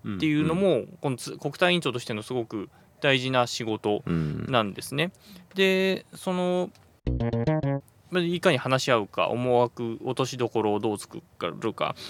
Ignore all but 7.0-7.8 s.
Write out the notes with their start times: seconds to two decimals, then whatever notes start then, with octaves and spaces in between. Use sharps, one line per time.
7.07 B1
7.20 A#2
7.33 A#2
7.47 D#3
7.63 C#3